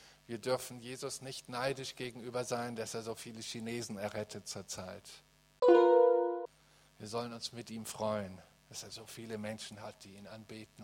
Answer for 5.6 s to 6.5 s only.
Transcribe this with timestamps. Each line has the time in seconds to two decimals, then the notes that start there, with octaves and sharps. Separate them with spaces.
5.62 B4
5.68 F4
5.74 A#4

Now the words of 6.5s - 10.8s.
Wir sollen uns mit ihm freuen, dass er so viele Menschen hat, die ihn anbeten